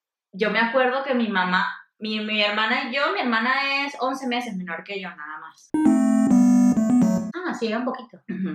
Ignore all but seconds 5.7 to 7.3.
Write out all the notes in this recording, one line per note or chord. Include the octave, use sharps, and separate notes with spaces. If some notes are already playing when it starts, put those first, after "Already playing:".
D#4
A3 C4
G3 B3
A3
B3
F#3 A3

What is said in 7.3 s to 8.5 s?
Ah, sí, un poquito.